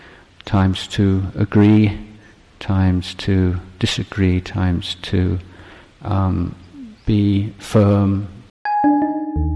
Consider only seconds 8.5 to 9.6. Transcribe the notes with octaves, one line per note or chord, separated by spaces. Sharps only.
G#5
D4
D#4
D#2